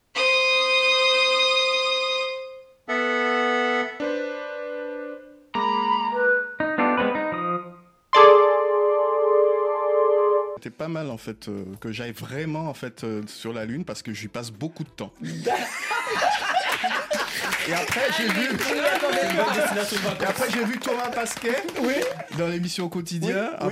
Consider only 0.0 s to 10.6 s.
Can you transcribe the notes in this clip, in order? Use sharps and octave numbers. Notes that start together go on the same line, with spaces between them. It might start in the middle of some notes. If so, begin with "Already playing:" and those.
C5 D#6
B3 A4 E5 F#5
D4 B4 C5
G#3 A#3 A#5 B5 D6
B4
D#4
B3 D4 F4 G4 A4
G#3 B3 C4 B4
D#4
F3 D#6
G#4 A4 D5 C6